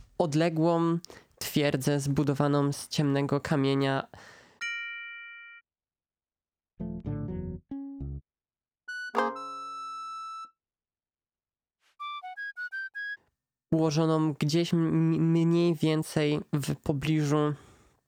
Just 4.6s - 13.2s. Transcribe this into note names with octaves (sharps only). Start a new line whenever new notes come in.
F6 A#6 D7 F#7
D#1 F3 A3
A#1 A2 D3 A3
F#1 E2 F#3
C#4
C#2
F#6
C#3 A#3 G#4 A#4 C5
E6
D6
F#5
G#6
F#6
G6
G#6